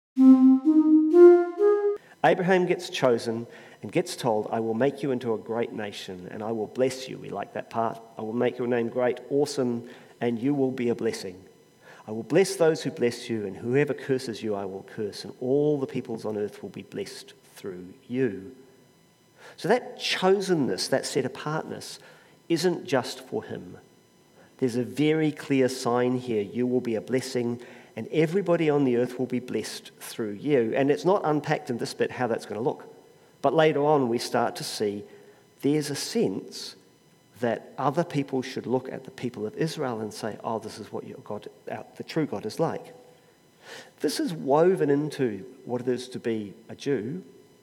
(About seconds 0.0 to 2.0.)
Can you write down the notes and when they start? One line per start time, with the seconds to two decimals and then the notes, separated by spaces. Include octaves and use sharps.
0.17 C4
0.65 D#4
1.11 F4
1.59 G#4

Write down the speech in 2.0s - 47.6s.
Abraham gets chosen and gets told, I will make you into a great nation and I will bless you. We like that part. I will make your name great, awesome, and you will be a blessing. I will bless those who bless you, and whoever curses you, I will curse, and all the peoples on earth will be blessed through you. So that chosenness, that set apartness, isn't just for him. There's a very clear sign here you will be a blessing, and everybody on the earth will be blessed through you. And it's not unpacked in this bit how that's going to look. But later on, we start to see there's a sense that other people should look at the people of Israel and say, oh, this is what your God, uh, the true God is like. This is woven into what it is to be a Jew,